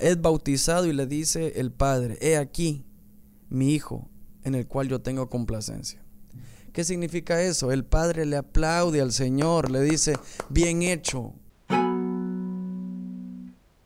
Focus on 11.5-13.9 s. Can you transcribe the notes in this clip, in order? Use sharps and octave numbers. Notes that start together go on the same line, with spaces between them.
F#3 B3 A4 F#5 G#5 B5